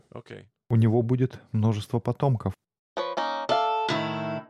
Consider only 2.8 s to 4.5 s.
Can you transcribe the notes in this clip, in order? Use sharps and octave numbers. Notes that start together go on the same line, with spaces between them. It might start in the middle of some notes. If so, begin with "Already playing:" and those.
F3 B4 C#5
A#3 C#4 D#4
A4 D5 E5 F5
A2 D#3 E4